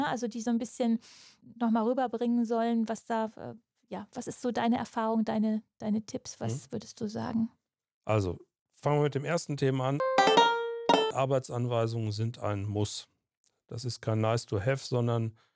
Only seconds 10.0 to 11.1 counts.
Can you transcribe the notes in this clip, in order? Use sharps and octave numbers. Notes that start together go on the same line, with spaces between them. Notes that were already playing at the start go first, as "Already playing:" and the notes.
Already playing: C5
G4
A4
A#4
A#4
A4